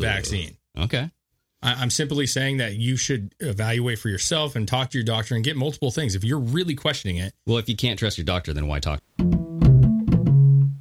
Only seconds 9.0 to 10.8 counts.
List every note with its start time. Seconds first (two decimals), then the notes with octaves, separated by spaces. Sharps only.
9.19 F2
9.32 E3
9.61 A#1 C3
9.83 A3
10.08 A#2 E3
10.26 C#3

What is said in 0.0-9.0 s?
vaccine. okay. I- I'm simply saying that you should evaluate for yourself and talk to your doctor and get multiple things. If you're really questioning it, Well, if you can't trust your doctor, then why talk